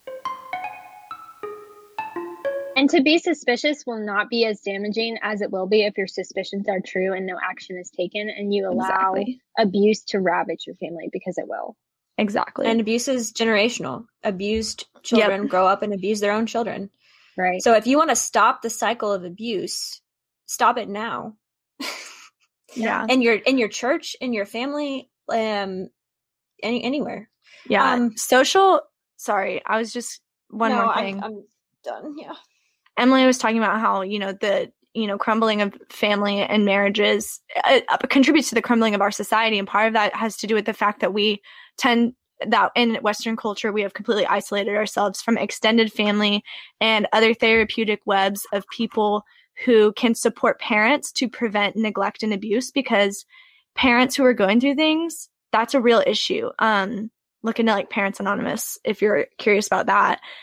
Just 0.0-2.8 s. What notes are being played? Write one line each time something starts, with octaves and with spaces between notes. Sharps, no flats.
C5
C6
F#5
G#5
E6
G#4
A5
F4
C#5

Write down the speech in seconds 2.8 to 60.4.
And to be suspicious will not be as damaging as it will be if your suspicions are true and no action is taken and you allow exactly. abuse to ravage your family because it will. Exactly. And abuse is generational. Abused children grow up and abuse their own children. Right. So if you want to stop the cycle of abuse, stop it now. yeah. in your in your church, in your family, um, any anywhere. Yeah. um, social, sorry, I was just, one No, more I'm- thing. I'm, done. Yeah. Emily was talking about how you know the you know crumbling of family and marriages uh, uh, contributes to the crumbling of our society, and part of that has to do with the fact that we tend that in Western culture we have completely isolated ourselves from extended family and other therapeutic webs of people who can support parents to prevent neglect and abuse because parents who are going through things that's a real issue um look into like parents anonymous if you're curious about that